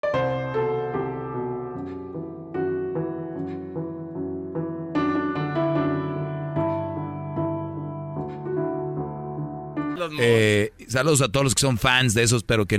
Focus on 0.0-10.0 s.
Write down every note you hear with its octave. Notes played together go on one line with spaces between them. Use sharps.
D5
C2 C5
B2 A4
C2 G4
B2
F#2
E3
F#2 F#4
E3
F#2
E3
F#2
E3
F#2 D4
D4
D3 D4
E4
F#2 D4
D3
G2 E4
D3
G2 E4
D3
D2
F#4
D3 E4
D2
D3
D4